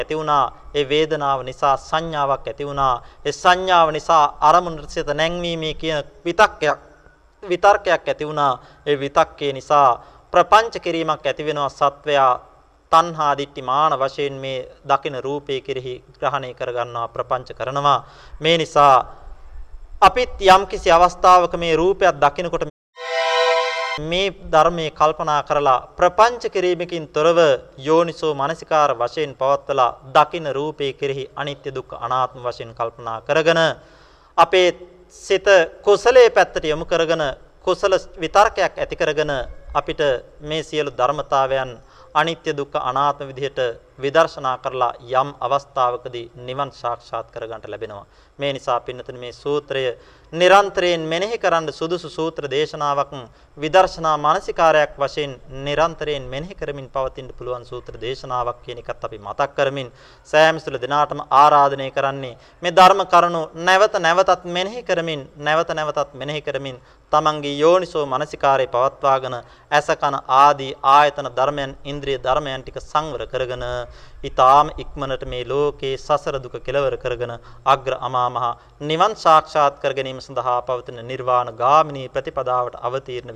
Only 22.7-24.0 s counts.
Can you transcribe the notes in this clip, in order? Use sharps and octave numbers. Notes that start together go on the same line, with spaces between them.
B4 E5 G5 B5 C6 A#6
C6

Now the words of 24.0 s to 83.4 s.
මේ ධර්මයේ කල්පනා කරලා ප්‍රපංච කිරීමකින් තොරව යෝනිසෝ මනසිකාර වශයෙන් පවත්වලා දකින රූපේ කෙරෙහි අනිත්‍ය දුක්ඛ අනාත්ම වශයෙන් කල්පනා කරගෙන අපේ සිත කුසලයේ පැත්තට යොමු කරගෙන කුසල විතර්කයක් ඇති කරගෙන අපිට මේ සියලු ධර්මතාවයන් අනිත්‍ය දුක්ඛ අනාත්ම විදිහට විදර්ශනා කරලා යම් අවස්ථාවකදී නිවන් සාක්ෂාත් කරගන්නට ලැබෙනවා. මේ නිසා පින්නතුනි මේ සූත්‍රය නිරන්තරයෙන් මෙනෙහි කරන්න සුදුසු සූත්‍ර දේශනාවක් විදර්ශනා මානසිකාරයක් වශයෙන් නිරන්තරයෙන් මෙනෙහි කරමින් පවතින්න පුළුවන් සූත්‍ර දේශනාවක් කියන එකත් අපි මතක් කරමින් සෑම සුළු දිනාටම ආරාධනය කරන්නේ මේ ධර්ම කරුණු නැවත නැවතත් මෙනෙහි කරමින් නැවත නැවතත් මෙනෙහි කරමින් තමන්ගේ යෝනිසෝ මානසිකාරය පවත්වාගෙන ඇස කන ආදී ආයතන ධර්මයන් ඉන්ද්‍රිය ධර්මයන් ටික සංවර කරගෙන ඊ타ම ඉක්මනට මේ ලෝකේ සසර දුක කෙලවර කරගෙන අග්‍ර අමා මහ නිවන් සාක්ෂාත් කර ගැනීම සඳහා පවතින නිර්වාණ ගාමිනී ප්‍රතිපදාවට අවතීර්ණ